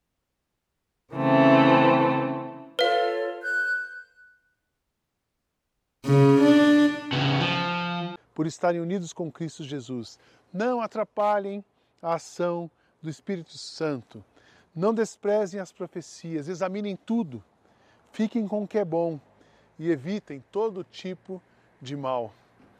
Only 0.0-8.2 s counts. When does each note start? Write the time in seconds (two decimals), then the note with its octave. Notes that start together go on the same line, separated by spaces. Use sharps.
1.14 C#3 E3 A3 C4
2.79 F4 A4 B4 C#5 F5
3.43 F#6 G6
6.05 C#3
6.41 D4
7.13 C#3 B3
7.40 F3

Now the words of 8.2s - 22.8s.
por estarem unidos com Cristo Jesus. Não atrapalhem a ação do Espírito Santo. Não desprezem as profecias, examinem tudo. Fiquem com o que é bom e evitem todo tipo de mal.